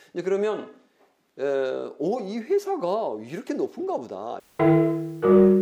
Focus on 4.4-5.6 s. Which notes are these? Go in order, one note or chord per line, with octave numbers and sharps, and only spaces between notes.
D#3 E4 A4 E5 G5
G3 F#4 A#4